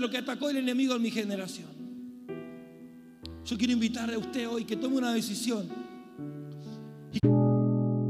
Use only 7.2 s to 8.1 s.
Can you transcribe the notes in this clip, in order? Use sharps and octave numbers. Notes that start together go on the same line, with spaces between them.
B2 G#3 D4 G#4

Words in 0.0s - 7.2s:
lo que atacó el enemigo en mi generación. Yo quiero invitarle a usted hoy que tome una decisión y